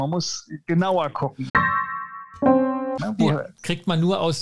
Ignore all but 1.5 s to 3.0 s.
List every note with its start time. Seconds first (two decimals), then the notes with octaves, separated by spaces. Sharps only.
1.55 C6 C#6 E6 G6 A6 A#6
2.42 C4 C#4